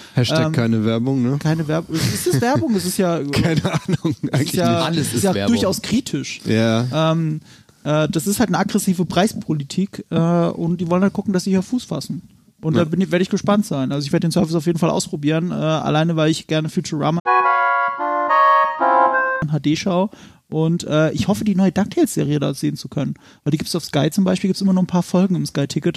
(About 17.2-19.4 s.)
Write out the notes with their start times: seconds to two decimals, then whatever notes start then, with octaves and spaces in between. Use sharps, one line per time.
17.26 F#4 B4 G#5
17.45 C#5 F5 B5
17.99 D4 F4
18.29 C#5 D#5 A#5
18.80 C4 C#4 E4 F4
19.13 C5